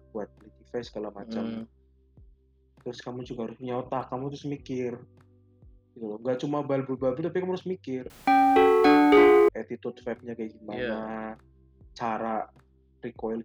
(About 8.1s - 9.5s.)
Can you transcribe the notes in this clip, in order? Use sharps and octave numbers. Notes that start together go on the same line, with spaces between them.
C#4 G5
F#4 A4
D4 F#5
F4 G#4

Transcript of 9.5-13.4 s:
attitude vape-nya kayak gimana Iya. cara recoil